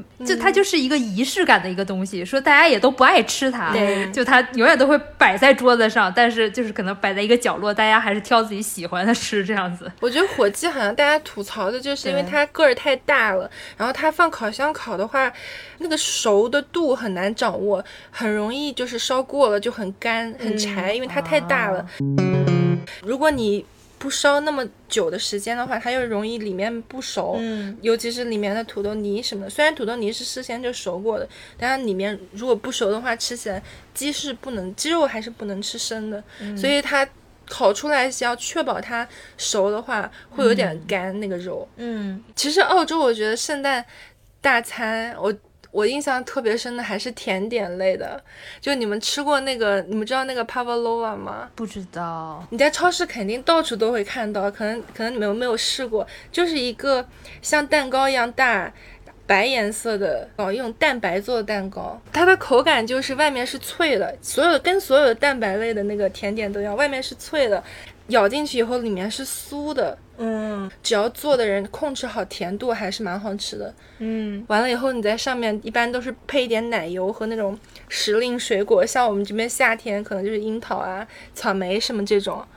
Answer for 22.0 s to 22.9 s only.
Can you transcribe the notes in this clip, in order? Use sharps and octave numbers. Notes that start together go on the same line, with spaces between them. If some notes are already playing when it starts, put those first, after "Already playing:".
Already playing: C#3
F#3
C#3
F3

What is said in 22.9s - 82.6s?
如果你不烧那么久的时间的话，它又容易里面不熟，嗯，尤其是里面的土豆泥什么的。虽然土豆泥是事先就熟过的，但它里面如果不熟的话，吃起来鸡是不能，鸡肉还是不能吃生的。所以它烤出来是要确保它熟的话，会有点干那个肉。嗯，其实澳洲我觉得圣诞大餐我。我印象特别深的还是甜点类的，就你们吃过那个，你们知道那个 pavlova 吗？不知道。你在超市肯定到处都会看到，可能可能你们没有试过，就是一个像蛋糕一样大，白颜色的，哦，用蛋白做的蛋糕，它的口感就是外面是脆的，所有跟所有的蛋白类的那个甜点都一样，外面是脆的，咬进去以后里面是酥的。嗯，只要做的人控制好甜度，还是蛮好吃的。嗯，完了以后，你在上面一般都是配一点奶油和那种时令水果，像我们这边夏天可能就是樱桃啊、草莓什么这种。